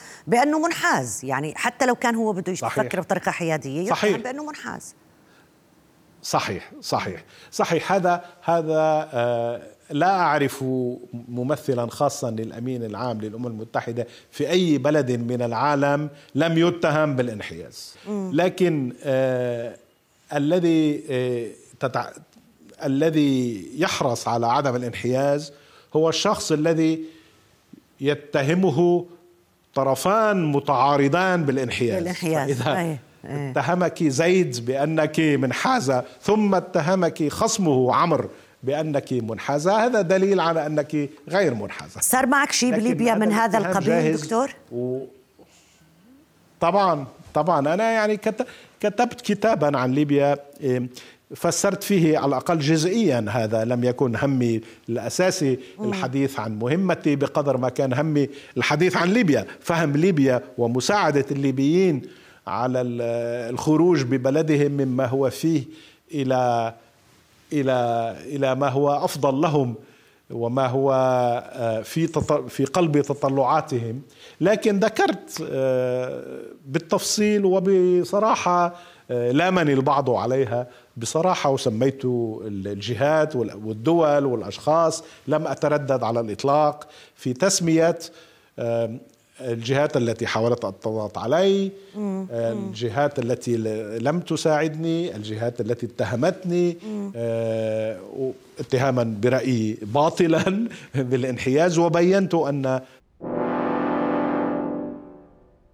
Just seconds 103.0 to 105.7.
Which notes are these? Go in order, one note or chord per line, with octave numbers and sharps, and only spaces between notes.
D2 B2 E3 F3 G3 D4